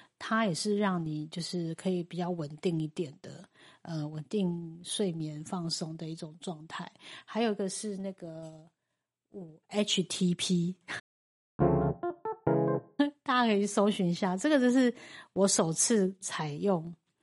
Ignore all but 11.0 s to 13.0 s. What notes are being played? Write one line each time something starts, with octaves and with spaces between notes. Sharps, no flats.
D2 C#3 F3 A3 C4 F4
F4
F4
A4
C#3 E3 G#3 A#4
C5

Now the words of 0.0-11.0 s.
它也是让你就是可以比较稳定一点的，呃，稳定睡眠放松的一种状态。还有一个是那个 五 HTP，